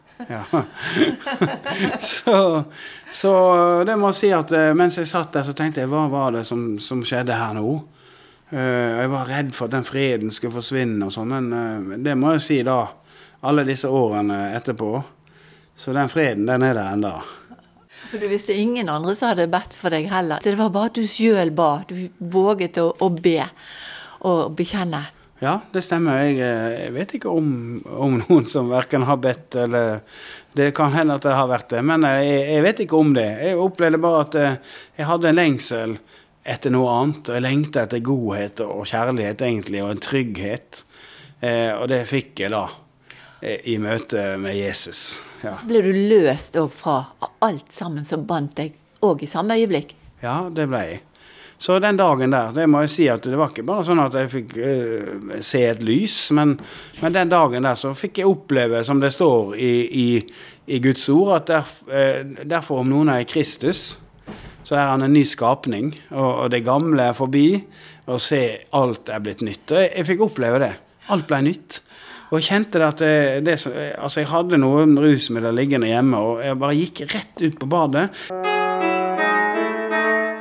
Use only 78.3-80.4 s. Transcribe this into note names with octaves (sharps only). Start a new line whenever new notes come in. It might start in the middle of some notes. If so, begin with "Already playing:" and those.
Already playing: F#3
G#4
E4
G#3 D#4
A3 E4
A3 D#4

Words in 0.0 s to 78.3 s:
Ja. så, så, det må jeg si at eh, mens jeg satt der, så tenkte jeg hva var det som, som skjedde her nå? Uh, jeg var redd for at den freden skulle forsvinne og sånn, men uh, det må jeg si da, alle disse årene etterpå. Så den freden, den er der ennå. Du visste ingen andre som hadde bedt for deg heller. Det var bare at du sjøl ba. Du våget å, å be og bekjenne. Ja, det stemmer. Jeg, eh, jeg vet ikke om, om, noen som verken har bedt eller Det kan hende at det har vært det, men eh, jeg, jeg vet ikke om det. Jeg opplevde bare at eh, jeg hadde en lengsel etter noe annet. og Jeg lengta etter godhet og kjærlighet, egentlig, og en trygghet. Eh, og det fikk jeg da i møte med Jesus. Ja. Så ble du løst òg fra alt sammen som bandt deg, òg i samme øyeblikk? Ja, det ble jeg. Så den dagen der, det må jeg si at det var ikke bare sånn at jeg fikk uh, se et lys, men, men, den dagen der så fikk jeg oppleve, som det står i, i, i Guds ord, at der, uh, derfor om noen er i Kristus, så er han en ny skapning, og, og det gamle er forbi, og se alt er blitt nytt. Og jeg, jeg fikk oppleve det. Alt ble nytt. Og jeg kjente at det, det, altså jeg hadde noen rusmidler liggende hjemme, og jeg bare gikk rett ut på badet,